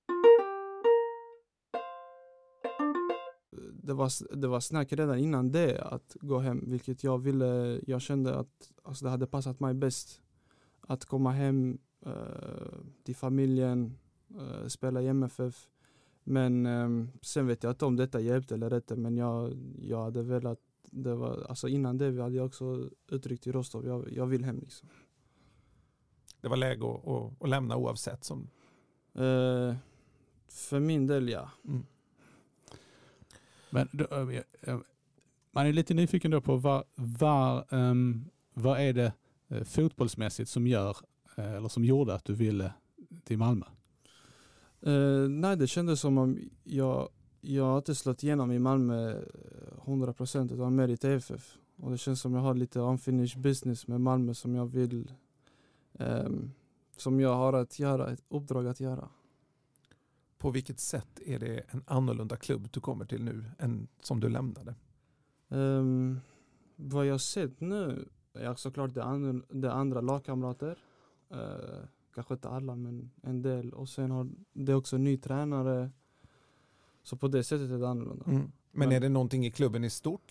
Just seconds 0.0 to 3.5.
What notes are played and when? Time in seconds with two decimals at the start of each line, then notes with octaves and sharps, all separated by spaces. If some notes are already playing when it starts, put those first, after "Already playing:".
0.09 F4
0.24 A#4
0.38 G4
0.84 A#4
1.74 C5 F5
2.64 C5 F5
2.79 D4
2.95 F4
3.09 C5 F5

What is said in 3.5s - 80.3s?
det var, det var snack redan innan det att gå hem, vilket jag ville, jag kände att alltså det hade passat mig bäst. Att komma hem uh, till familjen, uh, spela i MFF men um, sen vet jag inte om detta hjälpte eller inte men jag, jag hade velat, det var, alltså innan det hade jag också uttryckt i Rostov, jag, jag vill hem liksom. Det var läge att, att, att lämna oavsett? Som... Uh, för min del ja. Mm. Men då, uh, man är lite nyfiken då på var, var, um, vad är det uh, fotbollsmässigt som gör, eller som gjorde att du ville till Malmö? Uh, nej, det kändes som om jag, jag inte slått igenom i Malmö 100% utan mer i TFF. Och det känns som jag har lite unfinished business med Malmö som jag vill um, som jag har att göra, ett uppdrag att göra. På vilket sätt är det en annorlunda klubb du kommer till nu än som du lämnade? Um, vad jag sett nu är såklart det, and det andra lagkamrater. Uh, kanske inte alla men en del och sen har det också ny tränare. Så på det sättet är det annorlunda. Mm. Men är det någonting i klubben i stort?